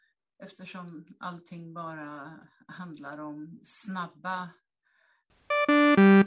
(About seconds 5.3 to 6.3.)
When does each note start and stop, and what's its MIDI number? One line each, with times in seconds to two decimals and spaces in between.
5.50 5.64 74
5.68 5.95 62
5.97 6.21 55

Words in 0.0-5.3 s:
eftersom allting bara handlar om snabba,